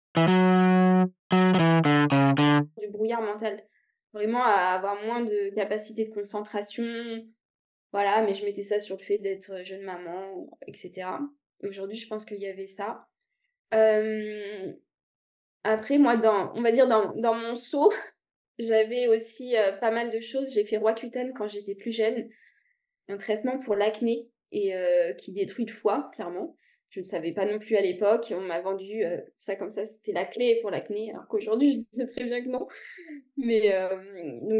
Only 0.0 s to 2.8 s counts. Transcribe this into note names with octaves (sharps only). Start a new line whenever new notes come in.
E3
F#3
F#3
F#3
E3
D3
C#3
D3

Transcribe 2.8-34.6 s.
du brouillard mental. Vraiment à avoir moins de capacité de concentration. Voilà, mais je mettais ça sur le fait d'être jeune maman, etc. Aujourd'hui, je pense qu'il y avait ça. Euh, après, moi, dans, on va dire dans, dans mon saut, j'avais aussi euh, pas mal de choses. J'ai fait Roaccutane quand j'étais plus jeune, un traitement pour l'acné et euh, qui détruit le foie, clairement. Je ne savais pas non plus à l'époque. On m'a vendu ça comme ça, c'était la clé pour l'acné, alors qu'aujourd'hui, je sais très bien que non. Mais donc